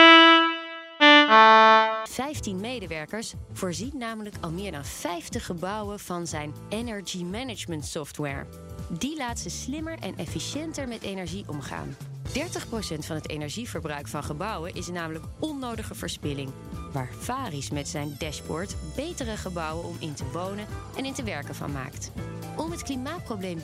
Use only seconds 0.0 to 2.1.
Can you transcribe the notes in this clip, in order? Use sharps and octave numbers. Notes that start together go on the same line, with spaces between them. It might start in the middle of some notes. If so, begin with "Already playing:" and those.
Already playing: E4
D4
A3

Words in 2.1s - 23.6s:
15 medewerkers voorziet namelijk al meer dan 50 gebouwen van zijn energy management software. Die laat ze slimmer en efficiënter met energie omgaan. 30% van het energieverbruik van gebouwen is namelijk onnodige verspilling. Waar Varis met zijn dashboard betere gebouwen om in te wonen en in te werken van maakt. Om het klimaatprobleem